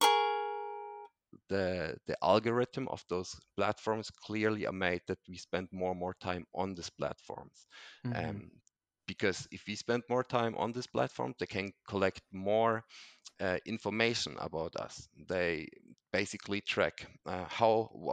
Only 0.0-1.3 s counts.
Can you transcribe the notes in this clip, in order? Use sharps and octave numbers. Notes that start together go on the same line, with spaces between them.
G#4 A#4 C#6